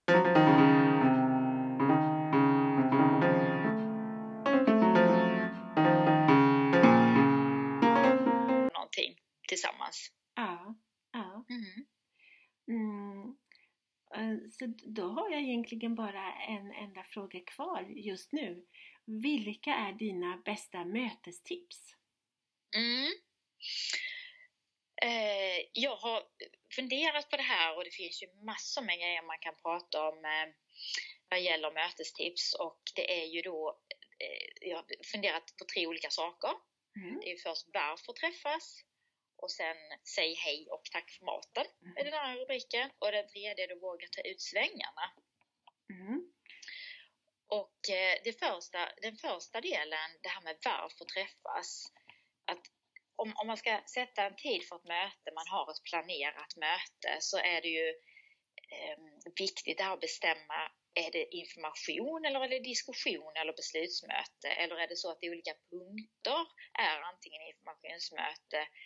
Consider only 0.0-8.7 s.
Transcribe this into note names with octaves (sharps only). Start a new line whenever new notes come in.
F3
F#3
F3
D#3
C#3
C#3
C3
C#3
D#3
C#3
C3
C#3
D#3
D#3
F3
A3
C#4
C4
A3
F#3
F3
F#3
D#3
F3
D#3
C#3
F3
A#2
C#3
A#3
C#4
C4
A#3
C4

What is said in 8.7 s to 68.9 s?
någonting tillsammans. Ja, ja. Mm. Mm. Eh, så då har jag egentligen bara en enda fråga kvar just nu. Vilka är dina bästa mötestips? Mm. Eh, jag har funderat på det här och det finns ju massor med grejer man kan prata om eh, vad gäller mötestips och det är ju då, eh, jag har funderat på tre olika saker. Mm. Det är först varför träffas, och sen säg hej och tack för maten mm. är den här rubriken. Och den tredje är då våga ta ut svängarna. Mm. Och eh, det första, den första delen, det här med varför träffas. Att om, om man ska sätta en tid för ett möte, man har ett planerat möte, så är det ju eh, viktigt att bestämma är det information eller är det diskussion eller beslutsmöte? Eller är det så att olika punkter är antingen informationsmöte